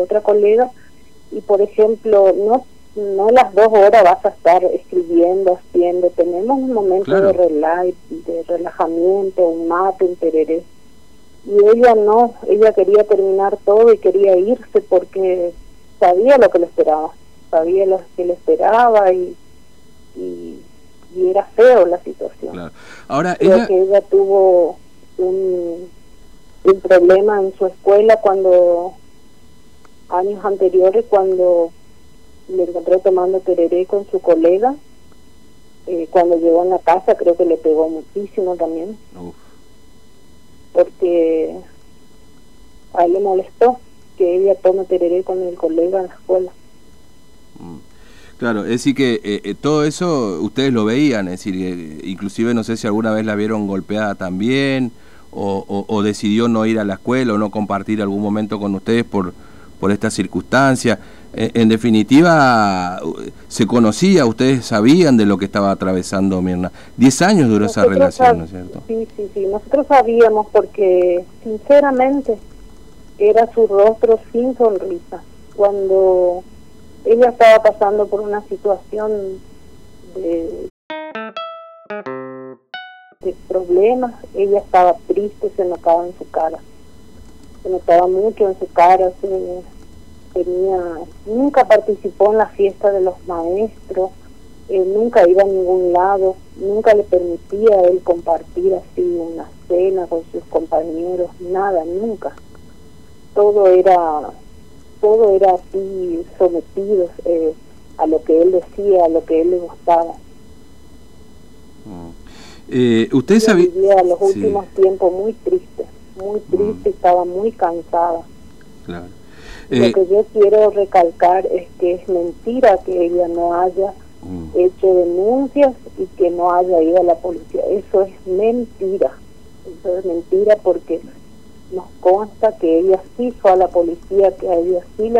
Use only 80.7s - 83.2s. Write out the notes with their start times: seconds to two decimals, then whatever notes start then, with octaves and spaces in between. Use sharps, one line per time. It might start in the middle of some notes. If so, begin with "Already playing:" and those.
80.90 D#4
81.15 A3
81.37 E5
81.90 G#3
82.06 C3
82.74 F#5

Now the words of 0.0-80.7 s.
otra colega y por ejemplo no no las dos horas vas a estar escribiendo, haciendo, tenemos un momento de, de relajamiento, un mate, un tereré. Y ella no, ella quería terminar todo y quería irse porque sabía lo que le esperaba, sabía lo que le esperaba y, y, y era feo la situación. Ahora Creo ella... que ella tuvo un, un problema en su escuela cuando años anteriores cuando le encontré tomando tereré con su colega eh, cuando llegó a la casa creo que le pegó muchísimo también porque a él le molestó que ella tome tereré con el colega en la escuela mm. Claro, es decir que eh, eh, todo eso ustedes lo veían, es decir, inclusive no sé si alguna vez la vieron golpeada también, o, o, decidió no ir a la escuela o no compartir algún momento con ustedes por, por esta circunstancia. En, definitiva, se conocía, ustedes sabían de lo que estaba atravesando Mirna. Diez años duró esa relación, ¿no es cierto? Sí, sí, sí, nosotros sabíamos porque sinceramente era su rostro sin sonrisa. Cuando ella estaba pasando por una situación de,